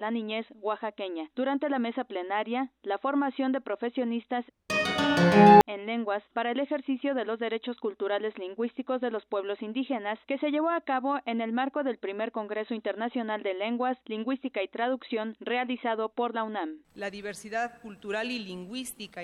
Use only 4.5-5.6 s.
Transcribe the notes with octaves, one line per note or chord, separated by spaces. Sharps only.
D#5
F#5
D4
F3
G#3
A5